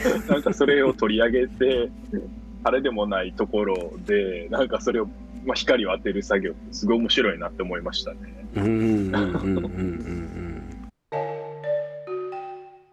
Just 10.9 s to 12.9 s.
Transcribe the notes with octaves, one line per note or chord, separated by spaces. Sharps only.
D3 C#5 D#5 F5 G#5
D5
F#4
G5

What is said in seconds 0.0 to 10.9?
なんかそれを取り上げて、晴れでもないところで、なんかそれを、まあ、光を当てる作業ってすごい面白いなって思いましたね。